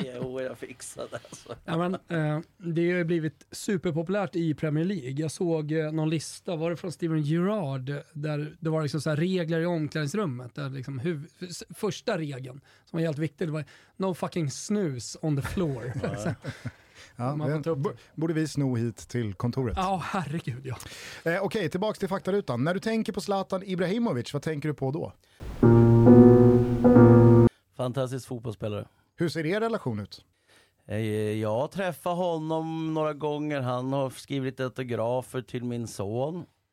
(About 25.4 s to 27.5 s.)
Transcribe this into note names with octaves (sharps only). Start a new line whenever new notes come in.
A#2 A#3
B2 B3
B3
A#2 A#3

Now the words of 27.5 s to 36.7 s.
Fantastisk fotbollsspelare. Hur ser er relation ut? Eh, Jag har träffat honom några gånger. Han har skrivit autografer till min son.